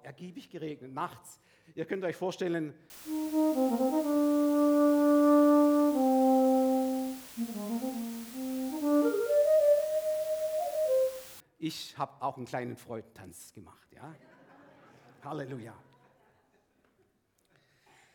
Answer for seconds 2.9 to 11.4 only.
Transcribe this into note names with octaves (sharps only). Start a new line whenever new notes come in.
D#4
D#4
C4
A#3
C4
D#4
D4
C4
A#3
A#3
G#3
A#3
C4
A#3
A#3
C4
D#4
D4
A#4
G#4
A#4
D5
D#5
D5
D#5
D#5
D#5
D#5
D#5
F5
D5
D#5
C5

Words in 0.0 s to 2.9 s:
ergiebig geregnet, nachts. Ihr könnt euch vorstellen,